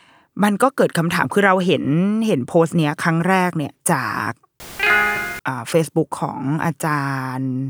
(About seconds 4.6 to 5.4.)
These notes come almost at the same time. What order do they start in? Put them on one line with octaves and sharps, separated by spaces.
G4 G#4 F4 G#3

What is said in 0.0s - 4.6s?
มันก็เกิดคำถามคือเราเห็นเห็นโพสต์เนี้ยครั้งแรกเนี่ยจาก